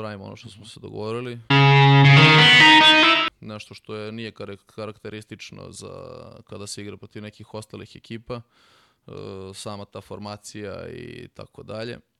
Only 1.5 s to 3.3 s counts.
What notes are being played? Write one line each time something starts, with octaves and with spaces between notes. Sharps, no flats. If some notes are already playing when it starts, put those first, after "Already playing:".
Already playing: C#3
C#3
D#3
B3
D#4
D#4
E4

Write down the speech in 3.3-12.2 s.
nešto što je nije karakteristično za kada se igra protiv nekih ostalih ekipa. E, sama ta formacija i tako dalje.